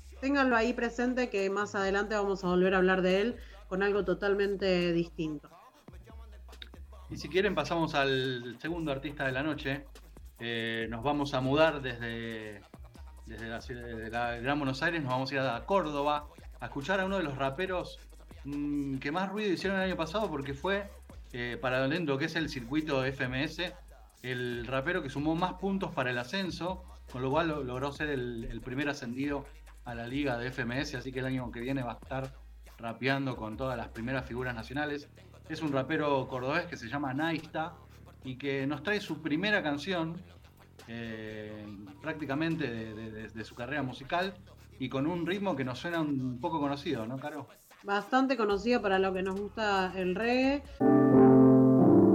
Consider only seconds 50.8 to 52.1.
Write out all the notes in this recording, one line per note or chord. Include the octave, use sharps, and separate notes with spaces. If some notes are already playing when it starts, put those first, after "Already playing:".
Already playing: C3 A3 D4 G4
C3 A3 C4 G4
A2 G3 D4 F4